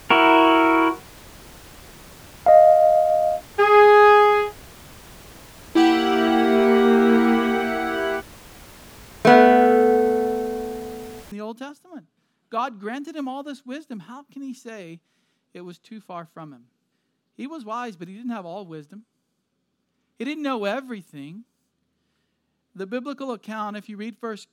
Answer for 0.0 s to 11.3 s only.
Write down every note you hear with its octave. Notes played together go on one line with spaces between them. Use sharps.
E4 F#4 A#4
D#5 F5
G#4
A#3 E4 G4 F#5
A3 B3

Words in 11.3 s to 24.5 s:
the Old Testament. God granted him all this wisdom. How can he say it was too far from him? He was wise, but he didn't have all wisdom. He didn't know everything. The biblical account, if you read First